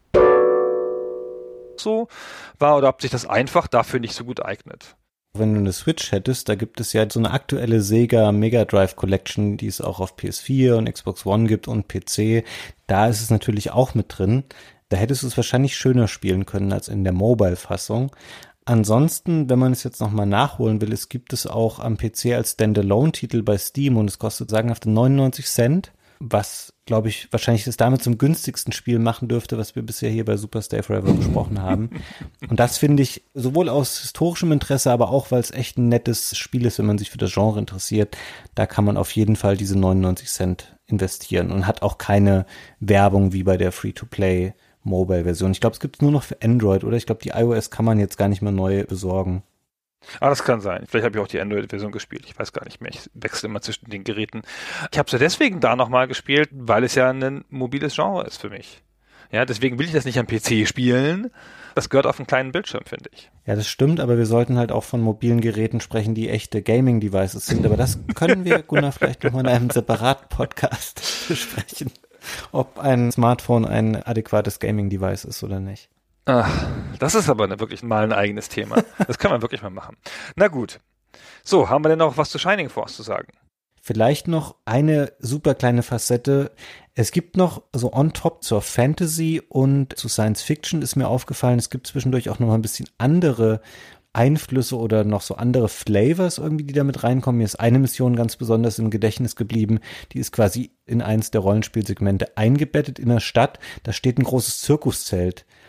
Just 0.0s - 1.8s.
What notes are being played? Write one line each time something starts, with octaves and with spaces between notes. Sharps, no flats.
F4 F#4 A4 B4 C#5 D5